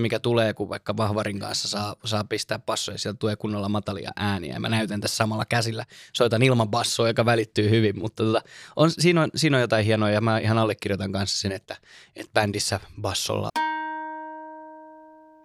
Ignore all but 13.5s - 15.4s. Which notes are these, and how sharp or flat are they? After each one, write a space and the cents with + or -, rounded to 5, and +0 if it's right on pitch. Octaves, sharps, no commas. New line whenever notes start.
D#4 +10